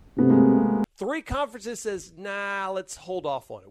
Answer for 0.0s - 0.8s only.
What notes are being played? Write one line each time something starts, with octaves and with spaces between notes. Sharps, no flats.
C3 A3 B3
G#3 A#3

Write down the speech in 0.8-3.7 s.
Three conferences says, nah, let's hold off on it.